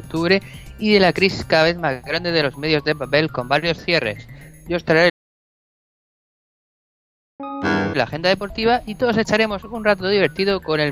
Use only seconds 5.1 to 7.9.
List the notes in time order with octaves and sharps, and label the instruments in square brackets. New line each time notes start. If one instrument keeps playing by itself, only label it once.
[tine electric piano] C#4 D#6
[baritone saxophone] E2 [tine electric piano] G2 D#3